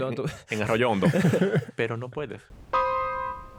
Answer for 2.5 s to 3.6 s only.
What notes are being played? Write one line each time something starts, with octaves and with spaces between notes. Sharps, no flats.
C5 B5 C6 D#6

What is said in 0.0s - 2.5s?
¿Dónde tú- En Arroyo Hondo. Pero no puedes.